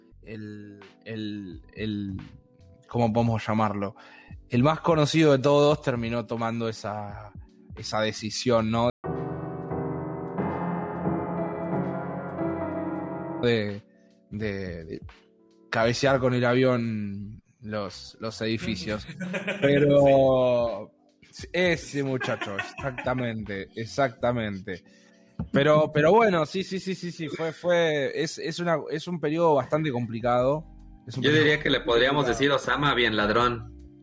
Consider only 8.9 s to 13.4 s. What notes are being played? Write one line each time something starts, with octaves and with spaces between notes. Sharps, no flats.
F1 E2 C3 D#3 F#4
F1 E2 C3 D#3
G1 F2 C#3 E3 G#3
G1 F2 C#3 E3 G#3 E4
E4
F#1 F#2 C#3 E3 G3
F#1 F#2 C#3 E3 G3 E4
D#4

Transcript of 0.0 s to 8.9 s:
el, el, el, ¿cómo podemos llamarlo? El más conocido de todos terminó tomando esa, esa decisión, ¿no?